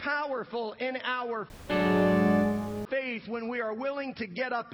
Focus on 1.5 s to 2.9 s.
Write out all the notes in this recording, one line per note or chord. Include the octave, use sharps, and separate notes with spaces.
G#2 F#3 G#3 D4 G#4 A4 D5